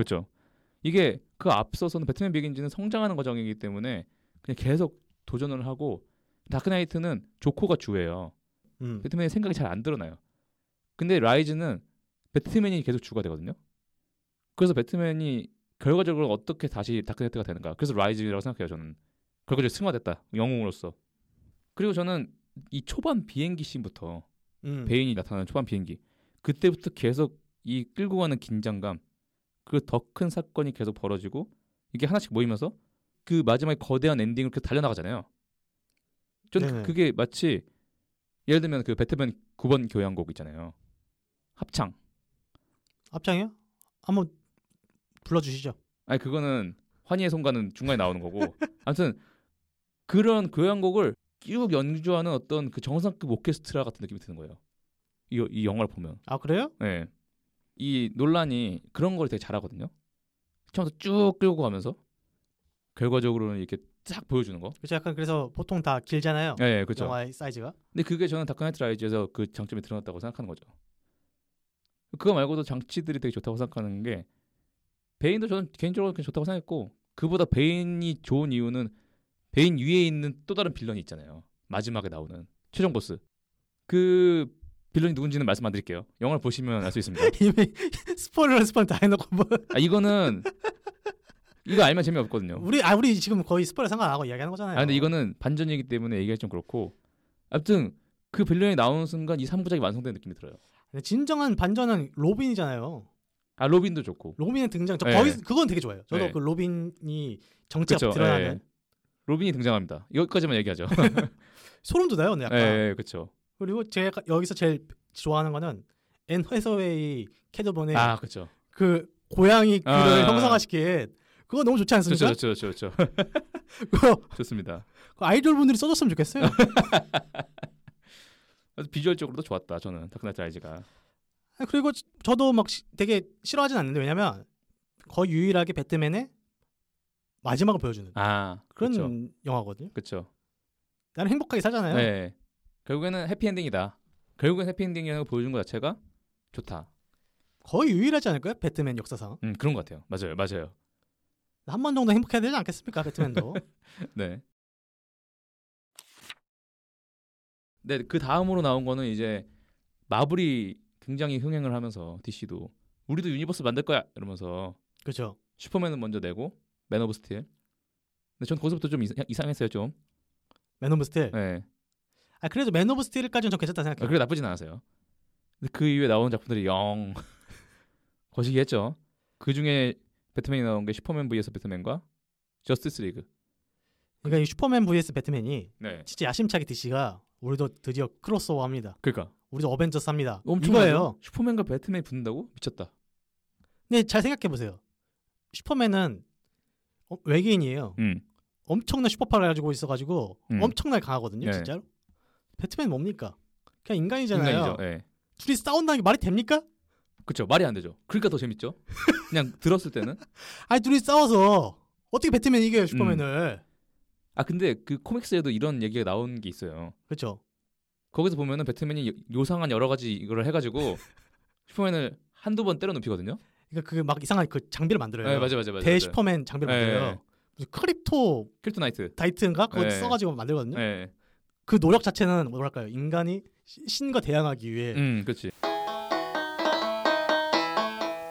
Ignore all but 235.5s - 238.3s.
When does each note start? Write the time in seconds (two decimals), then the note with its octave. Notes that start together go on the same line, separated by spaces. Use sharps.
235.63 E3 G#4
235.87 A3
236.11 E3 F#4
236.35 D#4
236.59 E3 E4
236.65 D#4
236.72 E4
236.82 A3
237.05 E3 D#4
237.29 D#4
237.53 E3 E4
237.77 A3
238.01 E3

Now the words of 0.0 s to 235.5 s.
그렇죠. 이게 그 앞서서는 배트맨 비긴즈는 성장하는 과정이기 때문에 그냥 계속 도전을 하고 다크나이트는 조커가 주예요. 음. 배트맨의 생각이 잘 안 드러나요. 근데 라이즈는 배트맨이 계속 주가 되거든요. 그래서 배트맨이 결과적으로 어떻게 다시 다크나이트가 되는가. 그래서 라이즈라고 생각해요. 저는 결과적으로 승화됐다. 영웅으로서. 그리고 저는 이 초반 비행기 씬부터 음. 베인이 나타나는 초반 비행기 그때부터 계속 이 끌고 가는 긴장감 그 더 큰 사건이 계속 벌어지고 이게 하나씩 모이면서 그 마지막에 거대한 엔딩을 계속 달려나가잖아요. 저는 네네. 그게 마치 예를 들면 그 배트맨 9번 교향곡 있잖아요. 합창. 앞장이요? 한번 불러주시죠. 아니 그거는 환희의 손가는 중간에 나오는 거고 아무튼 그런 교향곡을 쭉 연주하는 어떤 그 정상급 오케스트라 같은 느낌이 드는 거예요. 이, 이 영화를 보면. 아 그래요? 네. 이 논란이 그런 걸 되게 잘하거든요. 처음부터 쭉 끌고 가면서 결과적으로는 이렇게 쫙 보여주는 거. 그렇죠. 약간 그래서 보통 다 길잖아요. 네, 그렇죠. 영화의 사이즈가. 근데 그게 저는 다크나이트 라이즈에서 그 장점이 드러났다고 생각하는 거죠. 그거 말고도 장치들이 되게 좋다고 생각하는 게 베인도 저는 개인적으로 그냥 좋다고 생각했고 그보다 베인이 좋은 이유는 베인 위에 있는 또 다른 빌런이 있잖아요. 마지막에 나오는 최종 보스. 그 빌런이 누군지는 말씀 안 드릴게요. 영화를 보시면 알 수 있습니다. 이미 스포일러 스포일 다 해놓고 뭐 아 이거는 이거 알면 재미없거든요. 우리 아 우리 지금 거의 스포일러 상관 안 하고 이야기하는 거잖아요. 아 근데 이거는 반전이기 때문에 얘기하기 좀 그렇고 아무튼 그 villain이 나오는 순간 이 3부작이 완성된 느낌이 들어요. 진정한 반전은 로빈이잖아요. 아 로빈도 좋고 로빈의 등장 저 네. 거의 그건 되게 좋아요. 저도 네. 그 로빈이 정체가 그쵸, 드러나는 예. 로빈이 등장합니다. 여기까지만 얘기하죠. 소름 돋아요, 근데 약간. 예, 그렇죠. 그리고 제가 여기서 제일 좋아하는 거는 앤 해서웨이 캣우먼의 아, 그렇죠. 그 고양이 귀를 아. 형상화시킨 그거 너무 좋지 않습니까? 좋죠, 좋죠, 좋죠. 그거 좋습니다. 그 아이돌 분들이 써줬으면 좋겠어요. 비주얼적으로도 좋았다. 저는 다크나이트 라이즈가. 아, 그리고 저- 저도 막 시- 되게 싫어하진 않는데 왜냐면 거의 유일하게 배트맨의 마지막을 보여주는 아, 그런 그렇죠. 영화거든요. 그렇죠. 나는 행복하게 살잖아요. 네. 결국에는 해피엔딩이다. 결국엔 해피엔딩이라는 걸 보여준 것 자체가 좋다. 거의 유일하지 않을까요? 배트맨 역사상 음, 그런 것 같아요. 맞아요, 맞아요. 한 번 정도 행복해야 되지 않겠습니까? 배트맨도. 네. 네, 그 다음으로 나온 거는 이제 마블이 굉장히 흥행을 하면서 DC도 우리도 universe 만들 거야 이러면서 그렇죠. 슈퍼맨은 먼저 내고 맨 오브 스틸. 근데 전 거기서부터 좀 이상, 이상 했어요 좀. 맨 오브 스틸. 네. 아 그래도 맨 오브 스틸까지는 좀 괜찮다 아, 생각해요. 그게 나쁘진 않았어요. 근데 그 이후에 나온 작품들이 영 거시기했죠. 그 중에 배트맨이 나온 게 슈퍼맨 vs 배트맨과 저스티스 리그. 그러니까 이 슈퍼맨 vs 배트맨이 네. 진짜 야심차게 DC가 우리도 드디어 크로스오버합니다. 그러니까 우리도 어벤져스 합니다. 엄청 이거예요. 슈퍼맨과 배트맨이 붙는다고 미쳤다. 근데 잘 생각해 보세요. 슈퍼맨은 어, 외계인이에요. 음. 엄청난 super power를 가지고 있어가지고 음. 엄청나게 강하거든요, 네. 진짜로. 배트맨 뭡니까? 그냥 인간이잖아요. 인간이죠. 예. 둘이 싸운다는 게 말이 됩니까? 그렇죠. 말이 안 되죠. 그러니까 더 재밌죠. 그냥 들었을 때는 아니 둘이 싸워서 어떻게 배트맨이 이겨요 슈퍼맨을? 아 근데 그 코믹스에도 이런 얘기가 나온 게 있어요. 그렇죠. 거기서 보면은 배트맨이 요- 요상한 여러 가지 이거를 해가지고 슈퍼맨을 한두 번 때려 눕히거든요. 그러니까 그 막 이상한 그 장비를 만들어요. 네, 맞아, 맞아, 맞아. 대 슈퍼맨 장비를 네. 만들어요. 무슨 크립토 크립토나이트. 나이트인가 그거 네. 써가지고 만들거든요. 네. 그 노력 자체는 뭐랄까요? 인간이 시- 신과 대항하기 위해 음, 그렇지.